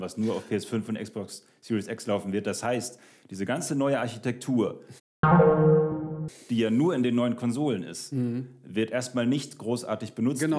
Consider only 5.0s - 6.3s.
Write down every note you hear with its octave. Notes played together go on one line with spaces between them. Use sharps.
D#3
F3
D#3